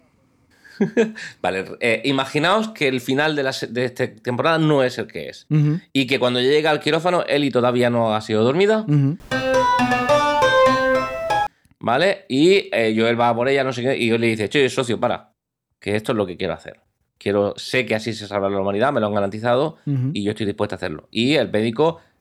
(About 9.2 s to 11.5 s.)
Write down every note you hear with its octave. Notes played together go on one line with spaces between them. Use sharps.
C4
B4
B3
B3
D4
C5
C4
E5
G#5